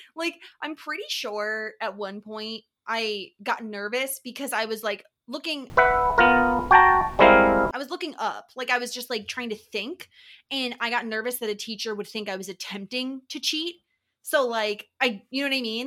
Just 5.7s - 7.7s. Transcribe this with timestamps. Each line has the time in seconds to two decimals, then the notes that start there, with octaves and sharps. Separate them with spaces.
5.77 B4 E5 F#5
6.18 B3 F4 A#4
6.71 F#4 G5 A5 A#5
7.19 G3 G#3 C4 E4 A#4 F5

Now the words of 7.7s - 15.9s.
I was looking up. Like I was just like trying to think and I got nervous that a teacher would think I was attempting to cheat. So like I you know what I mean?